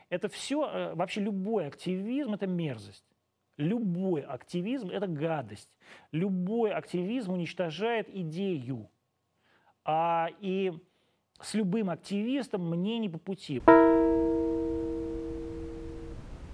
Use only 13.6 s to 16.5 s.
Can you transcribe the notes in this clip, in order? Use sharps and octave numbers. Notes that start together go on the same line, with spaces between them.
E4 A#4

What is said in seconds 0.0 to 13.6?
Это все, э, вообще любой активизм– это мерзость. Любой активизм– это гадость. Любой активизм уничтожает идею. А, и с любым активистом мне не по пути.